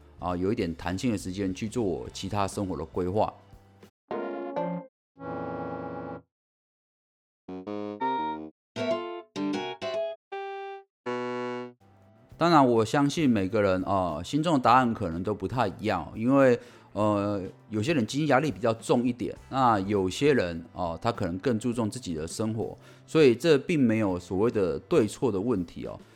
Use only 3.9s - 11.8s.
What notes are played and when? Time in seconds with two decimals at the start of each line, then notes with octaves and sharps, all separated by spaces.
4.11 G#3 A3 B3 C#4 F4 A#4
4.56 F3 D4 C5
5.18 F2 A#2 E3 C#4
7.48 F#2
7.66 G#2
8.01 C3 A#4
8.18 D#2
8.76 A3 B3 A#4 C5 C#5 E5
8.91 F4 A4
9.36 D3 G3
9.53 C3 F#4 A#4 G#5
9.82 F#4 G4 C5 D5 E5
9.94 G#4
10.32 G4
11.06 B2